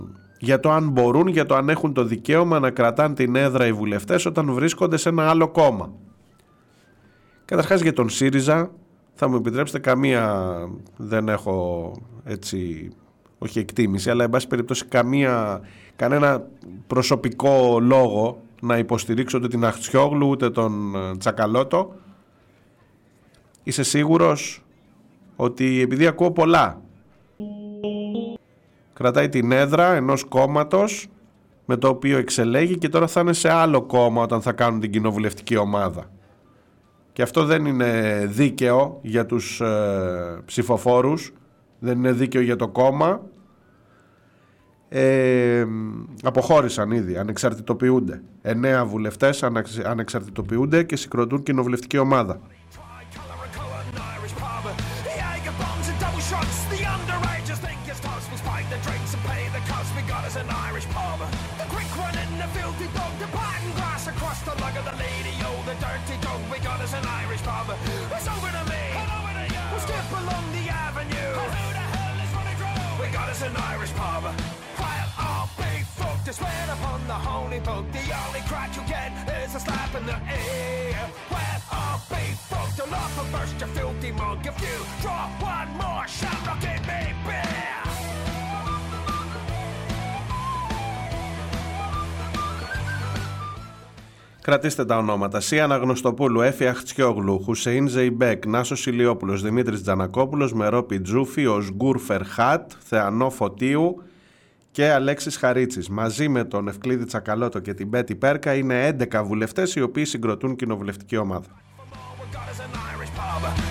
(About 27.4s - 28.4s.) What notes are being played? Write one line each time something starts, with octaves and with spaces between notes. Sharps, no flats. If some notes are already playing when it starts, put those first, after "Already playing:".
Already playing: G#3
G#3
A#3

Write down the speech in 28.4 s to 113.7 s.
κρατάει την έδρα ενός κόμματος με το οποίο εξελέγει και τώρα θα είναι σε άλλο κόμμα όταν θα κάνουν την κοινοβουλευτική ομάδα. Και αυτό δεν είναι δίκαιο για τους ε, ψηφοφόρους, δεν είναι δίκαιο για το κόμμα. Ε, αποχώρησαν ήδη, ανεξαρτητοποιούνται. Εννέα βουλευτές αναξ- ανεξαρτητοποιούνται και συγκροτούν κοινοβουλευτική ομάδα. Us an Irish pub. The quick one in the filthy bog. The pattern grass across the lug of the lady. Oh, the dirty dog. We got us an Irish pub. It's over to me. And over to you. We'll skip along the avenue. And who the hell is running through? We got us an Irish pub. I'll be fucked. To swear upon the holy book. The only crack you get is a slap in the ear. Well, I'll be fucked. I'll off and burst your filthy mug. If you draw one more shot, look at me, beer. Κρατήστε τα ονόματα. Σία Αναγνωστοπούλου, Έφη Αχτσιόγλου, Χουσεΐν Ζεϊμπέκ, Νάσος Ηλιόπουλος, Δημήτρης Τζανακόπουλος, Μερόπη Τζούφη, Οζγκιούρ Φερχάτ, Θεανώ Φωτίου και Αλέξης Χαρίτσης. Μαζί με τον Ευκλείδη Τσακαλώτο και την Μπέτη Πέρκα είναι 11 βουλευτές οι οποίοι συγκροτούν κοινοβουλευτική ομάδα. Irish pub.